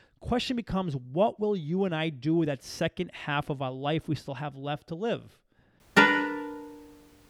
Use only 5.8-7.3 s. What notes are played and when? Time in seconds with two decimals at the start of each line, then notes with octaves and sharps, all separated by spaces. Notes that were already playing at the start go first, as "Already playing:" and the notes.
5.96 D4 A#4 B4 A#5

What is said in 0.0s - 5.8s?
Question becomes what will you and I do with that second half of our life we still have left to live?